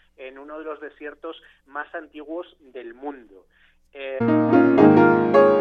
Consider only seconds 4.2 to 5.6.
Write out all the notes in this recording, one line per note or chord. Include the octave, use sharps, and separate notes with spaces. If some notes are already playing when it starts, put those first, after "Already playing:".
Already playing: A#2 A#3
D#4
D#4
C#4 F4
G#2 D#3 A#3 D#4 G#4
F4 A#4
G#4 C#5